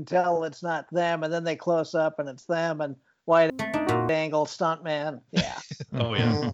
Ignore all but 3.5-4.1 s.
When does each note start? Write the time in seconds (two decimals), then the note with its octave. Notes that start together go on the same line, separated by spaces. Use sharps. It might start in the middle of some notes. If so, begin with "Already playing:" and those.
Already playing: C4
3.59 A3
3.74 D4 D#4
3.87 A#2 F#4